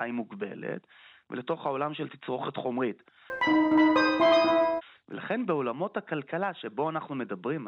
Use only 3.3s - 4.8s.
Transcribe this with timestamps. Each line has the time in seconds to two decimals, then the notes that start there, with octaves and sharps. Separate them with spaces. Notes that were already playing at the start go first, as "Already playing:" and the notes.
Already playing: C5
3.41 B5
3.47 D#4
3.71 D#4
3.78 B5
3.96 C5 D#6
4.20 E4 C6
4.32 D#6
4.45 E4